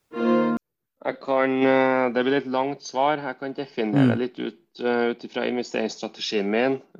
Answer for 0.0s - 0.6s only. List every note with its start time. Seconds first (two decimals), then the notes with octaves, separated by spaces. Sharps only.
0.13 D#3 A#3 F4 C5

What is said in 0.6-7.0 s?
Jeg kan, eh, Det blir et langt svar. Jeg kan definere mm. det litt ut, eh, ut fra investeringsstrategien min,